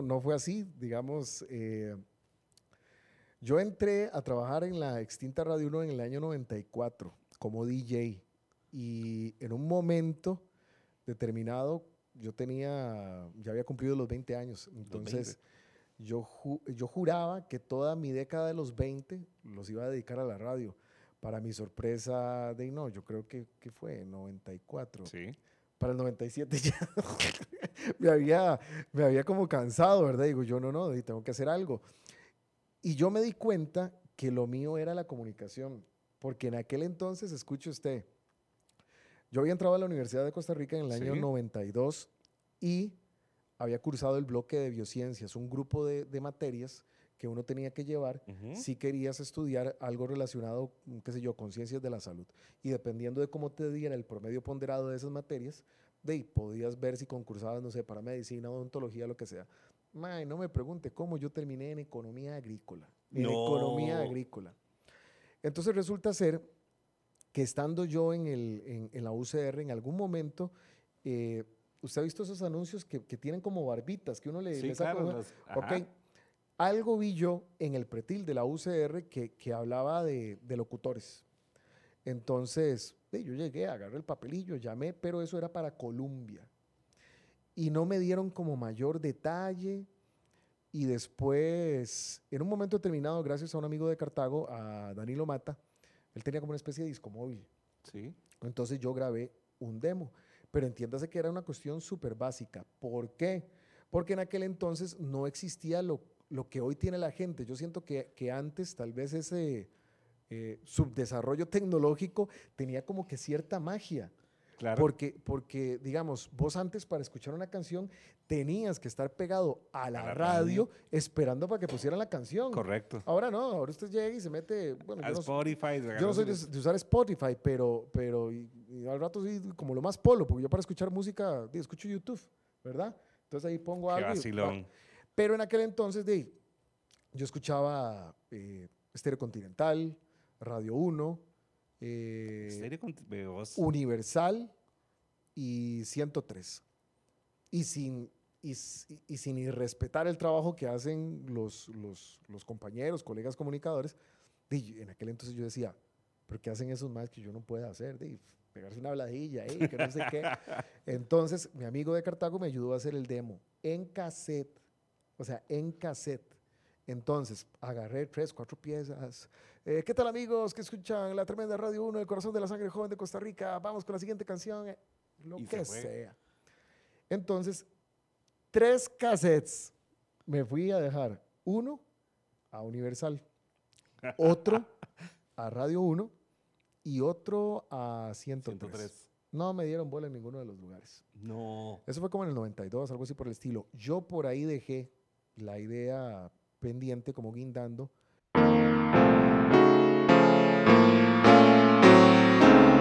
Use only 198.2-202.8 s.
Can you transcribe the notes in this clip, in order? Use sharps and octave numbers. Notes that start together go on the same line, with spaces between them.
F2 D#3 A#3
C2 A#2 F3 A3 C4
C#3 A3 D#4 F#4
C#3 F3 A3 C#4
A2 F3 A#3
A#2 A3 C#4 F4
A2 F#3 C4 F#4
C#2 C#3 A3 C4 D#4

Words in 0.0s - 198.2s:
no fue así. Digamos, eh, yo entré a trabajar en la extinta Radio 1 en el año 94 como DJ y en un momento determinado yo tenía, ya había cumplido los 20 años, entonces... Yo, ju yo, juraba que toda mi década de los 20 los iba a dedicar a la radio. Para mi sorpresa, de no, yo creo que, que fue 94. Sí. Para el 97 ya me, había, me había como cansado, ¿verdad? Digo, yo no, no, tengo que hacer algo. Y yo me di cuenta que lo mío era la comunicación, porque en aquel entonces, escuche usted, yo había entrado a la Universidad de Costa Rica en el año Sí. 92 y había cursado el bloque de biociencias, un grupo de, de materias que uno tenía que llevar si querías estudiar algo relacionado, qué sé yo, con ciencias de la salud. Y dependiendo de cómo te diera el promedio ponderado de esas materias, de ahí podías ver si concursabas, no sé, para medicina, odontología, lo que sea. May, no me pregunte cómo yo terminé en economía agrícola. En No. economía agrícola. Entonces resulta ser que estando yo en, el, en, en la UCR, en algún momento, eh, ¿usted ha visto esos anuncios que, que, tienen como barbitas, que uno le, Sí, le saca? claro, ajá. Algo vi yo en el pretil de la UCR que, que hablaba de, de locutores. Entonces, yo llegué, agarré el papelillo, llamé, pero eso era para Colombia. Y no me dieron como mayor detalle. Y después, en un momento determinado, gracias a un amigo de Cartago, a Danilo Mata, él tenía como una especie de disco móvil. Sí. Entonces yo grabé un demo, pero entiéndase que era una cuestión súper básica. ¿Por qué? Porque en aquel entonces no existía lo, lo que hoy tiene la gente. Yo siento que, que antes tal vez ese eh, subdesarrollo tecnológico tenía como que cierta magia. Claro. Porque, porque, digamos, vos antes para escuchar una canción tenías que estar pegado a la, A la radio, esperando para que pusieran la canción. Correcto. Ahora no, ahora usted llega y se mete, bueno, A yo no, Spotify. yo no soy de, de usar Spotify, pero, pero y, y al rato sí, como lo más polo, porque yo para escuchar música, escucho YouTube, ¿verdad? Entonces ahí pongo Qué algo. y- vacilón. pero en aquel entonces, de, yo escuchaba eh, Estéreo Continental, Radio 1, eh. Universal y 103. Y sin, y, sin irrespetar el trabajo que hacen los, los, los compañeros, colegas comunicadores, en aquel entonces yo decía, ¿pero qué hacen esos más que yo no pueda hacer? Di, pegarse una bladilla, eh, que no sé qué. Entonces, mi amigo de Cartago me ayudó a hacer el demo en cassette, o sea, en cassette. Entonces, agarré tres, cuatro piezas. Eh, ¿Qué tal, amigos que escuchan la tremenda Radio 1, el corazón de la sangre joven de Costa Rica? Vamos con la siguiente canción, eh, lo Y que se sea. Entonces, tres cassettes me fui a dejar. Uno a Universal, otro a Radio 1 y otro a 103. 103. No me dieron bola en ninguno de los lugares. No. Eso fue como en el 92, algo así por el estilo. Yo por ahí dejé la idea pendiente, como guindando,